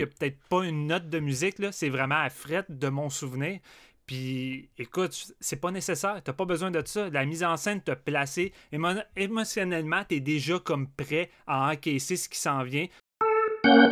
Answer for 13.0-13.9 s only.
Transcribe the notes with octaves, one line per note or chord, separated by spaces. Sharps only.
A4
A#3 C#4 F#5 G6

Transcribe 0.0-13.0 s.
qu'il n'y a peut-être pas une note de musique. C'est vraiment à fret de mon souvenir. Puis, écoute, c'est pas nécessaire. T'as pas besoin de ça. La mise en scène t'a placé. Émo- émotionnellement, t'es déjà comme prêt à encaisser ce qui s'en vient.